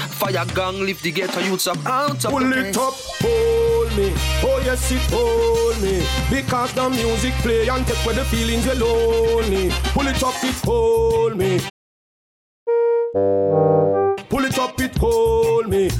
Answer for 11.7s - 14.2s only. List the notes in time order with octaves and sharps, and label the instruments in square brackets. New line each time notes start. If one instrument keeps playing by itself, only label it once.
[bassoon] A#4
G2
[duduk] D#3
G4